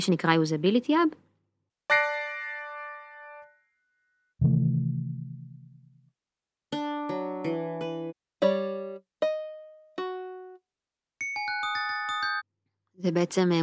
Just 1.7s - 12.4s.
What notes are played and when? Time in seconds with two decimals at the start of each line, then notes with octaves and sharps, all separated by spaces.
1.90 D5 A5 F#6 A#6 C7 D7
4.41 C3 D#3 E3 A3
6.72 D4
7.09 F#3
7.44 E3
7.81 B4
8.42 G3 C#5 D5
9.22 D#5
9.98 F#4
11.21 C#7
11.36 G#5
11.48 F#6
11.63 D#6
11.75 A6
11.89 A6
12.09 D#6
12.23 G6